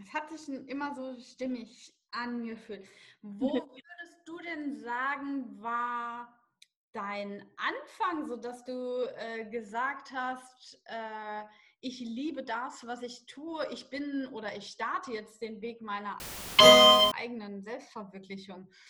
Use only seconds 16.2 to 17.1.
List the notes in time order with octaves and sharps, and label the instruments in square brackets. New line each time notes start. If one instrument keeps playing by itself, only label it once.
[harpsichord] G#3 B3 B4 [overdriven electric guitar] C6